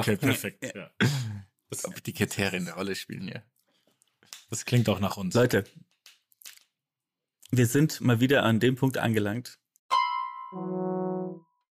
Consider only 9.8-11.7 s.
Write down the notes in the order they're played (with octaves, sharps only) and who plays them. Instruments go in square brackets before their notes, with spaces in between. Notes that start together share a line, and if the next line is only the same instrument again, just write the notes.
[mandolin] B5 C6 E6
[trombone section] E3 F#3